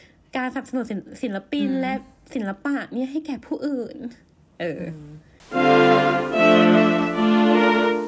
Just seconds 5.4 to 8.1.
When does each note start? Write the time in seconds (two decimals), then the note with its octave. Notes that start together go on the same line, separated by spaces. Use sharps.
5.53 D3 G3 C4 F4 F5
6.35 F3 A3 D4 E5
6.75 E5
7.15 A3 D4 F4 D5
7.56 A#4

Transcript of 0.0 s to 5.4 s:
การสนับสนุนศิลศิลปินและศิลปะเนี่ยให้แก่ผู้อื่นเอออ